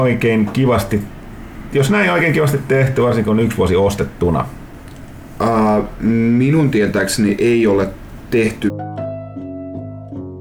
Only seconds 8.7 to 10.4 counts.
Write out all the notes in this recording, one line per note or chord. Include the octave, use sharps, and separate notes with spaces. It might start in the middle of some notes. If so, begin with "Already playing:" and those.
Already playing: G#2 D#3
F#5
G#1 E5
F#2 C#3
G#1
F#2 C#3